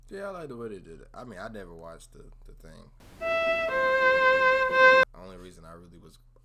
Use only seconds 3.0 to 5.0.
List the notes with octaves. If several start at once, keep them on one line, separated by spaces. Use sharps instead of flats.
E5
C5
C5